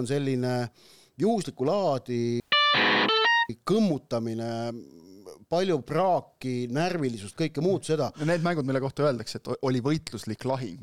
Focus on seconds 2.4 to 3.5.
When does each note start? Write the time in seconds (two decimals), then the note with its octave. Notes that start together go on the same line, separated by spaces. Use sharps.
2.53 D5
2.74 G#2 B2
3.09 A4
3.25 A#5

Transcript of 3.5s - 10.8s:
kõmmutamine palju praaki, närvilisust, kõike muud seda. Need mängud, mille kohta öeldakse, et oli võitluslik lahing,